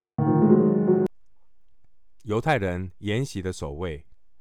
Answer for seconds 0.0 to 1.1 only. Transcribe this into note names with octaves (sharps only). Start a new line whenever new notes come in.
D#3
F3
G#3
F#3
F#3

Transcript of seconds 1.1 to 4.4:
犹太人筵席的首位，